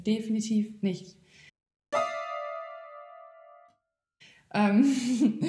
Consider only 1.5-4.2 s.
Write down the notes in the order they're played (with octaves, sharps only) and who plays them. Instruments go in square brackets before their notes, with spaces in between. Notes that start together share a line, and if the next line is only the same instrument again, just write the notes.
[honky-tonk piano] D5 E5 F5 D#6